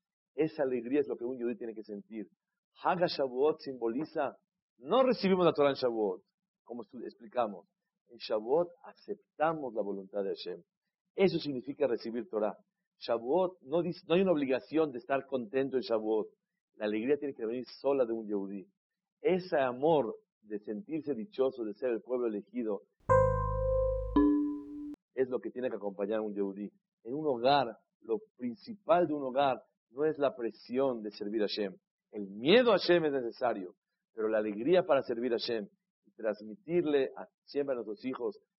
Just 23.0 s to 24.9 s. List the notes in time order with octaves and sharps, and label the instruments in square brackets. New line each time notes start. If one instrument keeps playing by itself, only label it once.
[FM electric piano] G#1 B4 C5
[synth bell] D4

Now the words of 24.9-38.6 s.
es lo que tiene que acompañar a un Yehudí. En un hogar, lo principal de un hogar no es la presión de servir a Hashem. El miedo a Hashem es necesario, pero la alegría para servir a Hashem y transmitirle a, siempre a nuestros hijos